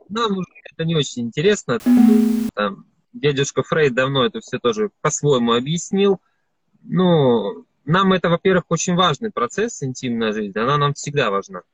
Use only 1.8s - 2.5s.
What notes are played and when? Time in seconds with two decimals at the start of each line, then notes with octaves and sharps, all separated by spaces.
1.86 B3
1.97 A3
2.08 G#4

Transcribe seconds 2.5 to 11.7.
Там дядюшка Фрейд давно это все тоже по-своему объяснил ну, нам это, во-первых, очень важный процесс, интимная жизнь, она нам всегда важна.